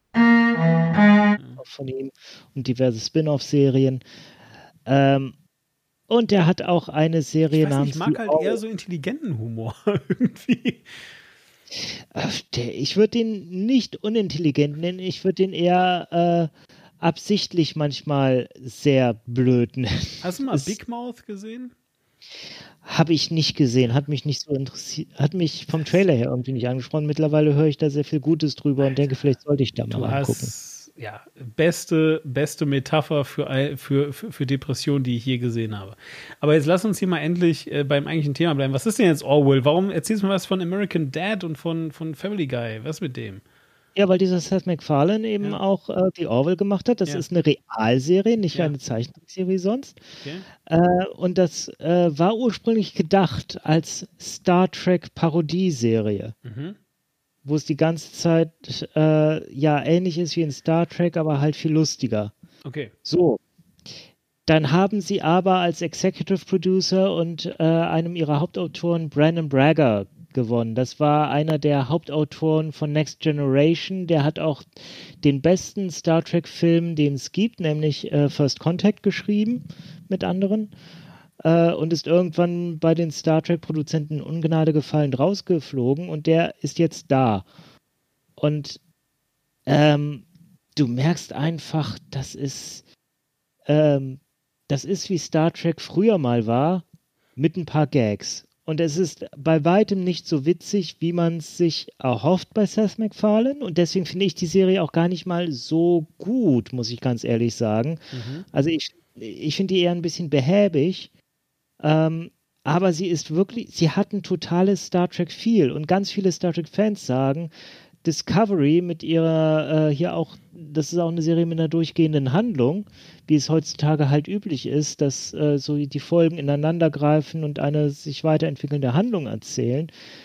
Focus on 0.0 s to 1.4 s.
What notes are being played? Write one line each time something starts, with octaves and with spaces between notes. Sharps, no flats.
A#3
E3
G#3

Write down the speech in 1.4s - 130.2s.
von ihm und diverse Spin-off-Serien. Ähm, und er hat auch eine Serie Ich, weiß namens ich mag halt eher so intelligenten Humor irgendwie. Äh, ich würde den nicht unintelligent nennen, ich würde den eher äh, absichtlich manchmal sehr blöd nennen. Hast du mal Das- Big Mouth gesehen? Habe ich nicht gesehen, hat mich nicht so interessiert, hat mich vom Trailer her irgendwie nicht angesprochen. Mittlerweile höre ich da sehr viel Gutes drüber und denke, vielleicht sollte ich da mal angucken. hast ja beste beste Metapher für, für, für Depression, die ich je gesehen habe. Aber jetzt lass uns hier mal endlich äh, beim eigentlichen Thema bleiben. Was ist denn jetzt Orwell? Warum erzählst du mir was von American Dad und von, von Family Guy? Was mit dem? Ja, weil dieser Seth MacFarlane eben Ja. auch äh, die Orwell gemacht hat. Das Ja. ist eine Realserie, nicht Ja. eine Zeichentrickserie sonst. Okay. Äh, und das äh, war ursprünglich gedacht als Star Trek Parodieserie, Mhm. Wo es die ganze Zeit äh, ja ähnlich ist wie in Star Trek, aber halt viel lustiger. Okay. So. Dann haben sie aber als Executive Producer und äh, einem ihrer Hauptautoren Brandon Braga gewonnen. Das war einer der Hauptautoren von Next Generation. Der hat auch den besten Star Trek-Film, den es gibt, nämlich äh, First Contact geschrieben mit anderen. Äh, und ist irgendwann bei den Star Trek-Produzenten Ungnade gefallen rausgeflogen und der ist jetzt da. Und ähm, du merkst einfach, das ist, ähm, das ist wie Star Trek früher mal war, mit ein paar Gags. Und es ist bei weitem nicht so witzig, wie man es sich erhofft bei Seth MacFarlane. Und deswegen finde ich die Serie auch gar nicht mal so gut, muss ich ganz ehrlich sagen. Mhm. Also ich, ich finde die eher ein bisschen behäbig. Ähm, aber sie ist wirklich, sie hat ein totales Star Trek Feel. Und ganz viele Star Trek Fans sagen, Discovery mit ihrer, äh, hier auch, das ist auch eine Serie mit einer durchgehenden Handlung, wie es heutzutage halt üblich ist, dass äh, so die Folgen ineinander greifen und eine sich weiterentwickelnde Handlung erzählen.